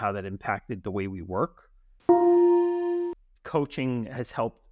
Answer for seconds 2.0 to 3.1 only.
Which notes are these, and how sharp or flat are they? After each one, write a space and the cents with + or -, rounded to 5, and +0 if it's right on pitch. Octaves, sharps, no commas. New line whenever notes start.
F4 +0 A#5 +0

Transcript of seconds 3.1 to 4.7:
Coaching has helped